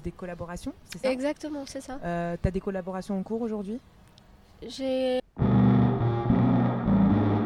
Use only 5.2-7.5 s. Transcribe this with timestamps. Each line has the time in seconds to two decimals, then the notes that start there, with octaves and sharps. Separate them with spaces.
5.39 D#1 D2 B2 G3
6.00 A#2
6.30 B2 F#3 A#3 C4
6.86 A1 G3
7.10 G#2 A3 D4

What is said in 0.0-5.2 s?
des collaborations, c'est ça? Exactement, c'est ça. tu as des collaborations en cours aujourd'hui? J'ai